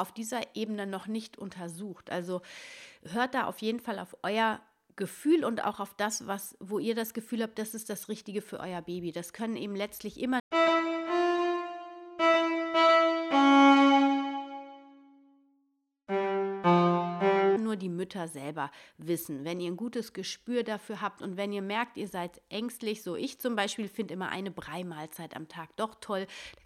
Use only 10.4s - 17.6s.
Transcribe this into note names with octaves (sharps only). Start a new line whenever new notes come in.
E4
F4
E4
E4
C#4
G3
F3
G3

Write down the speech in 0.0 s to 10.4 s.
auf dieser Ebene noch nicht untersucht. Also hört da auf jeden Fall auf euer Gefühl und auch auf das, was, wo ihr das Gefühl habt, das ist das Richtige für euer Baby. Das können eben letztlich immer